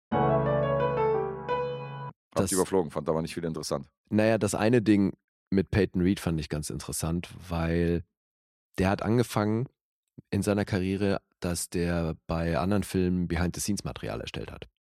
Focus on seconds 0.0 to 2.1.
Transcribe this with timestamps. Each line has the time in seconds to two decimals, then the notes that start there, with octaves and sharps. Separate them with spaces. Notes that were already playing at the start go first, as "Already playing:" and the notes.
0.11 C#2 C#3 E3 A3 C#4 F#5
0.29 E5
0.46 D5
0.63 C#5
0.80 B4
0.97 A4
1.14 G4
1.49 B4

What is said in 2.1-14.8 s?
Das- die überflogen, fand aber nicht viel interessant. Naja, das eine Ding mit Peyton Reed fand ich ganz interessant, weil der hat angefangen in seiner Karriere, dass der bei anderen Filmen Behind-the-Scenes-Material erstellt hat.